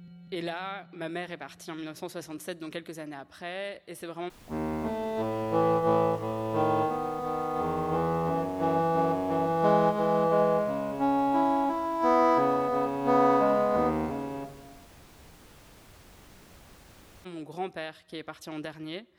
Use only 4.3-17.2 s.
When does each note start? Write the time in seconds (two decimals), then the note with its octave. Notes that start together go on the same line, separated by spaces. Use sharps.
4.49 D#2
4.83 A3
5.17 A2
5.51 E3
5.86 A2
6.19 A2
6.54 D#3
6.89 B3
7.23 D#3
7.56 E2
7.91 E3
8.25 F#2
8.59 E3
8.93 F#2
9.29 E3
9.63 G#3
9.97 E3
10.31 G#3
10.66 C#3
11.00 C#4
11.34 E4
11.68 E4
12.03 B3
12.36 C#3
12.71 C#3
13.06 B3
13.40 G#3
13.73 D#2
14.08 C#3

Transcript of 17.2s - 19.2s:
mon grand-père qui est parti en dernier.